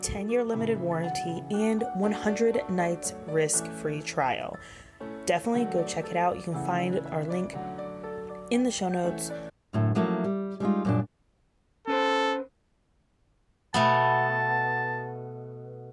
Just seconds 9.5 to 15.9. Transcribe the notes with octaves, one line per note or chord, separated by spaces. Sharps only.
F#2 A2 D3
F3 F#3 A3 A#3 C#4 E4
G3
G3 G#3 D#4 F4
F#2 A#2 D4
C#4 A4 B4 C5
B2 A3 B3 A5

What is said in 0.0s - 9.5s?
10 year limited warranty, and 100 nights risk free trial. Definitely go check it out. You can find our link in the show notes.